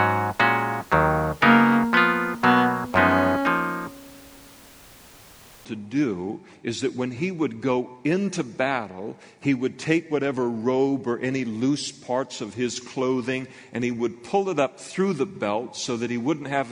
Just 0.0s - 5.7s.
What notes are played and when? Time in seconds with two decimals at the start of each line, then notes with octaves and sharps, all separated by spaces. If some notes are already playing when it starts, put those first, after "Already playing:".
Already playing: G#2 F#3 C#4 F#4
0.40 A#2 G#3 C#4 F#4
0.92 D#2 D#3 F#3
1.42 C#3 F#3 A#3 B3 D#4 A#4
1.93 F3 B3 F4
2.43 B2 F#3 A#3 B3
2.94 F#2 F3 G#3 B3 C#4 D#4
3.45 F3 A#3 D#4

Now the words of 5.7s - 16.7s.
to do is that when he would go into battle, he would take whatever robe or any loose parts of his clothing and he would pull it up through the belt so that he wouldn't have